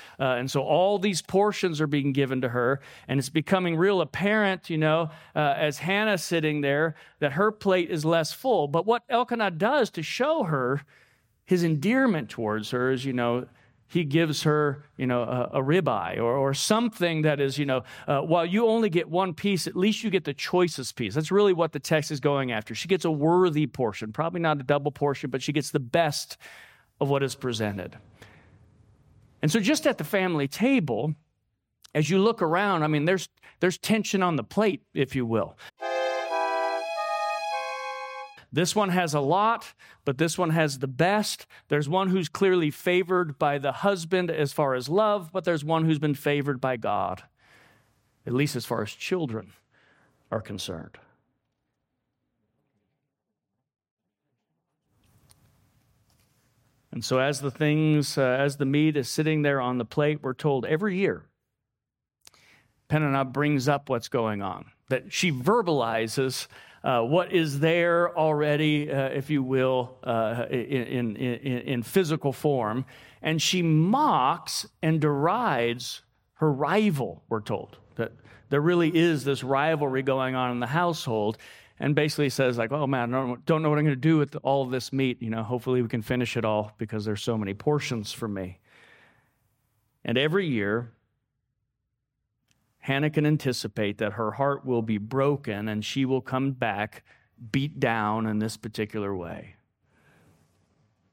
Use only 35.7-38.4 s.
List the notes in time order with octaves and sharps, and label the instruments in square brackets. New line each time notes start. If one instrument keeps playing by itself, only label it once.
[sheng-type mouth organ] F4 G#4 G5 [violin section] C5 [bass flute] E5
[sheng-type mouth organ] E4 G4 B4 [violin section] G#5
[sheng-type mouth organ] D#5
C5 C#6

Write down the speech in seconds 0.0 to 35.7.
Uh, and so all these portions are being given to her. And it's becoming real apparent, you know, uh, as Hannah's sitting there, that her plate is less full. But what Elkanah does to show her his endearment towards her is, you know, he gives her, you know, a, a ribeye or, or something that is, you know, uh, while you only get one piece, at least you get the choicest piece. That's really what the text is going after. She gets a worthy portion, probably not a double portion, but she gets the best of what is presented. And so, just at the family table, as you look around, I mean, there's, there's tension on the plate, if you will.